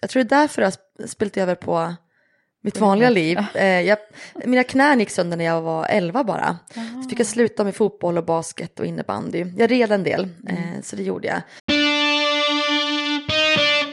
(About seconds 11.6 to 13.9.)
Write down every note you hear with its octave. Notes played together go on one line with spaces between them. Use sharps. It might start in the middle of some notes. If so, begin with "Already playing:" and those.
D4
D#4
D4